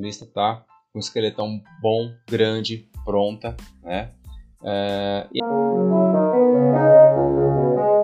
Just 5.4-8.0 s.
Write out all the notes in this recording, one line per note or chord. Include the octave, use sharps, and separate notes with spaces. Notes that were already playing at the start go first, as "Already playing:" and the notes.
Already playing: A#3
C#3
F#3
E4
D#3
B3
C#3
D#4
C#3
C#2
C#3
B2
G#3